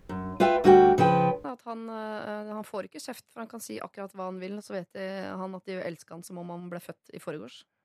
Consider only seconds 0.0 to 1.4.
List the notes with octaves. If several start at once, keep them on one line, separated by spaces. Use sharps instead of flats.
F#2
F4 B4 E5 G5
D2 G3 F#4 G4 B4 G5
C#3 F3 B4 G5